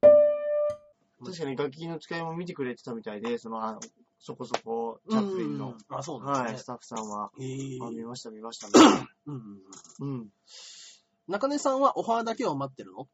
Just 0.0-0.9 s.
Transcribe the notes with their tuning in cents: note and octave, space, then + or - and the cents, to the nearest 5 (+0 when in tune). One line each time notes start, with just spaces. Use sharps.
D5 +15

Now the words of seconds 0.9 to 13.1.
確かに楽器の使いも見てくれてたみたいで、その、あのそこそこ、チャップリンの、あ、そうなんはい、ですスタッフさんは、ね。へえあ見ました、見ました、ね。うんうんうんうん。中根さんはオファーだけを待ってるの？